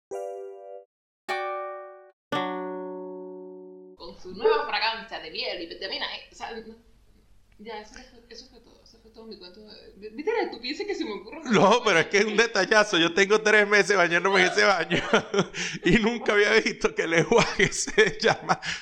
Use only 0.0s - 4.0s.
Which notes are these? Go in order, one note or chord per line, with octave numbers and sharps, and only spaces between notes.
G4 B4 D5 F5
F#4 D5 G5 D6
F#3 D4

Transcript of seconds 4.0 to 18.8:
Con su nueva fragancia de miel y vitamina E. O sea, ya, eso fue, eso fue todo. Eso fue todo mi cuento. ¿Viste la estupidez que se me ocurre? No, pero es que es un detallazo. Yo tengo tres meses bañándome en ese baño y nunca había visto que el enjuague se llama